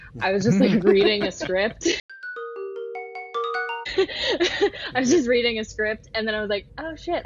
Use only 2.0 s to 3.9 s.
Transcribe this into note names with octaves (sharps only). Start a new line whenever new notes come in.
G6
F#6
A#4 D#6
G4
A#4
F#5
F#5
A#4 D6
D#6
F#5 F#6
A#5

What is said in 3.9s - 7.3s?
I was just reading a script, and then I was like, "Oh shit!